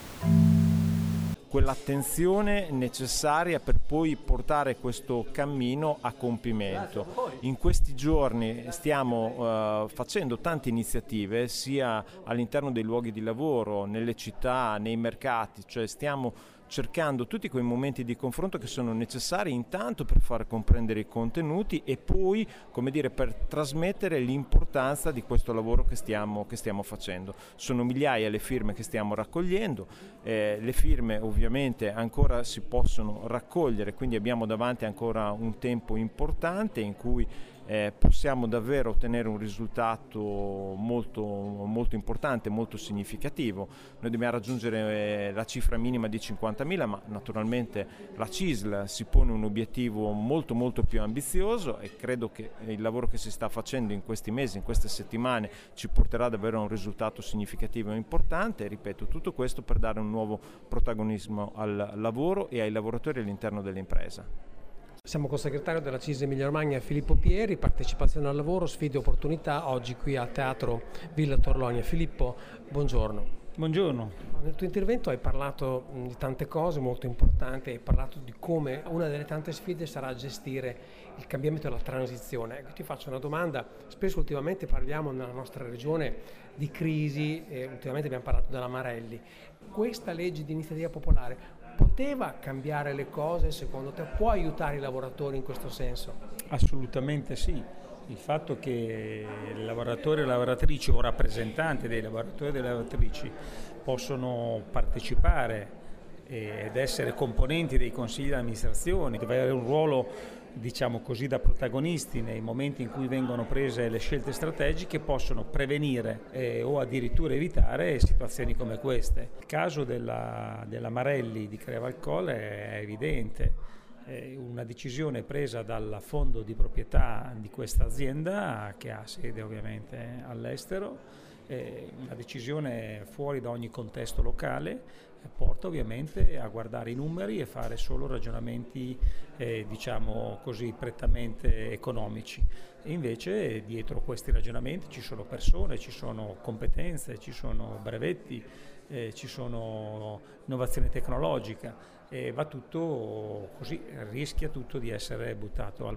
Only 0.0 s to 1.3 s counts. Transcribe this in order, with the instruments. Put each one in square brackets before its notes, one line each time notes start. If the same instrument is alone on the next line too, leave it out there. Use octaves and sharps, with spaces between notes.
[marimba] G2 E3 A3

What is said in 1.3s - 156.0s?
quell'attenzione necessaria per poi portare questo cammino a compimento. In questi giorni stiamo uh, facendo tante iniziative sia all'interno dei luoghi di lavoro, nelle città, nei mercati, cioè stiamo cercando tutti quei momenti di confronto che sono necessari intanto per far comprendere i contenuti e poi come dire, per trasmettere l'importanza di questo lavoro che stiamo, che stiamo facendo. Sono migliaia le firme che stiamo raccogliendo, eh, le firme ovviamente ancora si possono raccogliere, quindi abbiamo davanti ancora un tempo importante in cui eh, possiamo davvero ottenere un risultato molto, molto, importante, molto significativo. Noi dobbiamo raggiungere eh, la cifra minima di 50.000, ma naturalmente la CISL si pone un obiettivo molto molto più ambizioso e credo che il lavoro che si sta facendo in questi mesi, in queste settimane, ci porterà davvero a un risultato significativo e importante. Ripeto, tutto questo per dare un nuovo protagonismo al lavoro e ai lavoratori all'interno dell'impresa. Siamo con il segretario della CISE Emilia Romagna Filippo Pieri, partecipazione al lavoro, sfide e opportunità, oggi qui al Teatro Villa Torlonia. Filippo, buongiorno. Buongiorno. Nel tuo intervento hai parlato di tante cose molto importanti, hai parlato di come una delle tante sfide sarà gestire il cambiamento e la transizione. Ecco, ti faccio una domanda, spesso ultimamente parliamo nella nostra regione di crisi, ultimamente abbiamo parlato della Marelli. Questa legge di iniziativa popolare poteva cambiare le cose secondo te? Può aiutare i lavoratori in questo senso? Assolutamente sì. Il fatto che i lavoratori e le lavoratrici o rappresentanti dei lavoratori e delle lavoratrici possono partecipare ed essere componenti dei consigli di amministrazione, deve avere un ruolo diciamo così, da protagonisti nei momenti in cui vengono prese le scelte strategiche possono prevenire eh, o addirittura evitare situazioni come queste. Il caso della, della Marelli di Crevalcol è evidente. È una decisione presa dal fondo di proprietà di questa azienda che ha sede ovviamente all'estero eh, la decisione fuori da ogni contesto locale eh, porta ovviamente a guardare i numeri e fare solo ragionamenti eh, diciamo così prettamente economici e invece dietro questi ragionamenti ci sono persone, ci sono competenze, ci sono brevetti, eh, ci sono innovazione tecnologica e va tutto così, rischia tutto di essere buttato al